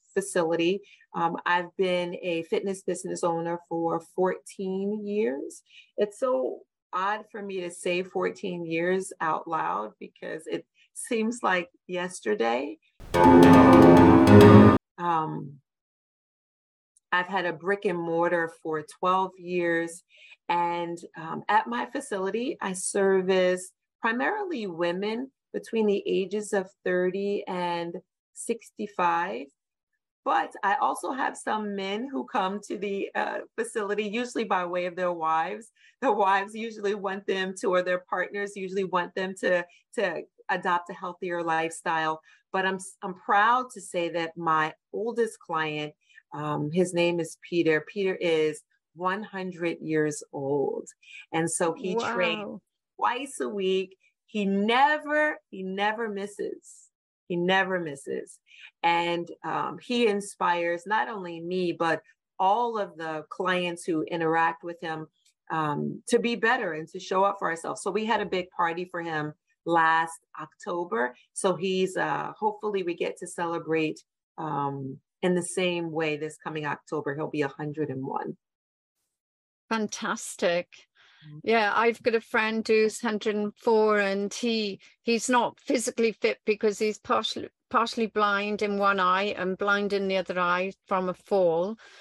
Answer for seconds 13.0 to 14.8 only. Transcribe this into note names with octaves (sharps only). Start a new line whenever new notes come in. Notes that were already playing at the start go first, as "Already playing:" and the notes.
F2
E2 C4
F#2
F2
E2
F2
F#2
G#2
F#2